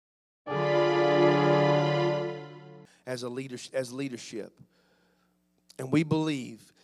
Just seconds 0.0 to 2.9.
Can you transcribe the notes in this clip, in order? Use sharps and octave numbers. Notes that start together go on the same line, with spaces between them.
D3 F#3 D4 F4 G#4 D5 B5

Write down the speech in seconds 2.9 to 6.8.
as a leader, as leadership. And we believe